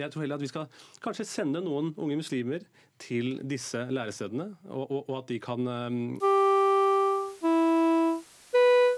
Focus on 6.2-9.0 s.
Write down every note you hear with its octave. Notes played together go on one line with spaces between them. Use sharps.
G4
E4
B4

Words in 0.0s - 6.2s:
Men jeg tror heller at vi skal kanskje sende noen unge muslimer til disse lærestedene, og, og, og at de kan um,